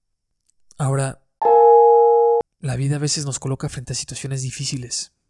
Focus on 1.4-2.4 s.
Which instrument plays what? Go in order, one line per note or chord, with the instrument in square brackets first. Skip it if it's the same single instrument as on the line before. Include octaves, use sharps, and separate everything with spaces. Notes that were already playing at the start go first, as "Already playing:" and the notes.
[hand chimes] A#4 F5 G#5 A5